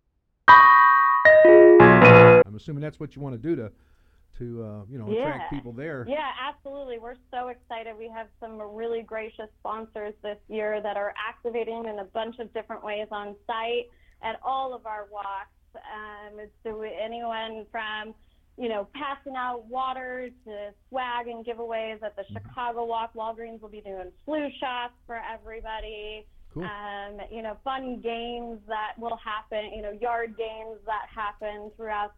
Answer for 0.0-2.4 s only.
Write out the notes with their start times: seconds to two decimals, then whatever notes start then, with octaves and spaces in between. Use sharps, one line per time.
0.48 B5 C#6 D#6 G6 A#6
1.25 D#5 A#6
1.45 F4 G#4
1.80 B1 G#5 G#6
2.01 A#1 B4 D#7